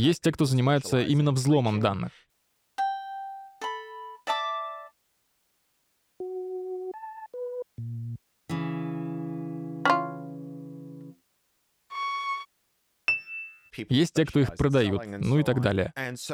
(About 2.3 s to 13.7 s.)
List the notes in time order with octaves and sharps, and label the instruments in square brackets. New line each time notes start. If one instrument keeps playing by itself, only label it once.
[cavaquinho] G5
A4 B5
D5 E5 A5 D6
[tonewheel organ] F#4
A5
B4
A#2
[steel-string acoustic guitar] C#3 E3
[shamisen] C#4 E4 F4
[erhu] C#6
[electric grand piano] E7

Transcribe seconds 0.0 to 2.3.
Есть те, кто занимаются именно взломом данных,